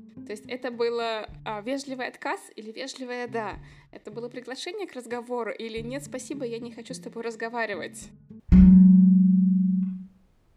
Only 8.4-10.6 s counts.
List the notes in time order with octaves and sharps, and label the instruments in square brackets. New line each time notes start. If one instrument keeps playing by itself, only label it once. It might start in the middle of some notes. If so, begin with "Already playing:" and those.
[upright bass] F#3 G#3